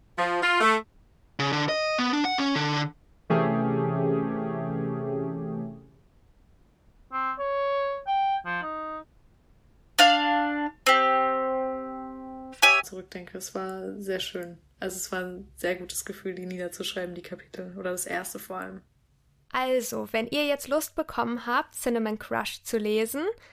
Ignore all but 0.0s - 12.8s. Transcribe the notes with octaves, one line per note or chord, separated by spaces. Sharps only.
F3
F4
A3
C#3
D3
D#5
B3
D4
F#5
C#4
D3
C3 E3 A3 C#4 G4 G#4
C4
C#5
G5
F3
D#4
D4 F5 F6
C4 G4
G4 C#5 E5 G#5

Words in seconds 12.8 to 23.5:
zurückdenke. Es war sehr schön. Also es war ein sehr gutes Gefühl, die niederzuschreiben, die Kapitel. Oder das erste vor allem. Also, wenn ihr jetzt Lust bekommen habt, Cinnamon Crush zu lesen,